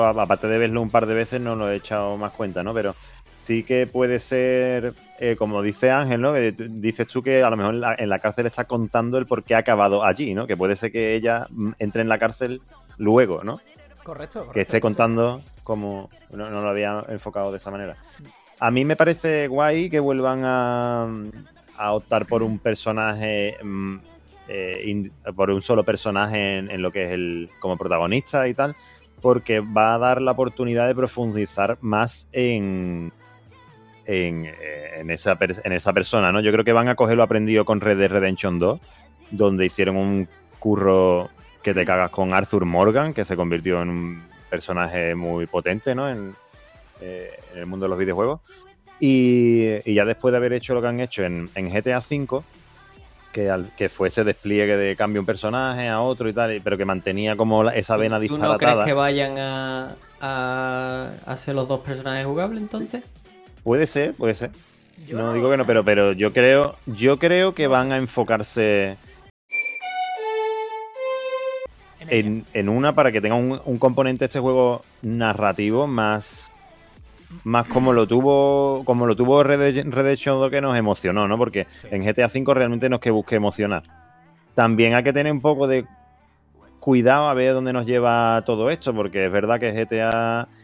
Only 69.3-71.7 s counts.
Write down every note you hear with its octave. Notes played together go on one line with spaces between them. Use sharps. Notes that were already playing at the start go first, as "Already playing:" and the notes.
D7
F#5
A4
C5